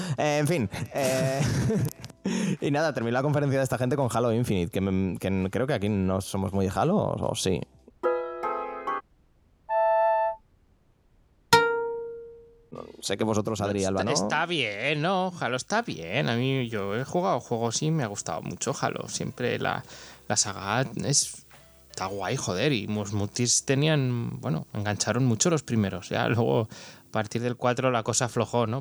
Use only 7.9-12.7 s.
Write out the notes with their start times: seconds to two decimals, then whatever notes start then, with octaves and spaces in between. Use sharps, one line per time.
8.03 F4 B4 D#5 E5 G#5
8.43 A3 C4 G#4
8.87 D4 G4 B4 C#6
9.70 E5 A5
11.53 A#4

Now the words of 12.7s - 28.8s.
Sé que vosotros, Adri Alba, ¿no? Está bien, ¿no? Halo está bien. A mí yo he jugado juegos y me ha gustado mucho Halo. Siempre la, la saga es... Está guay, joder. Y los multis tenían... Bueno, engancharon mucho los primeros. Ya luego, a partir del 4 la cosa aflojó, ¿no?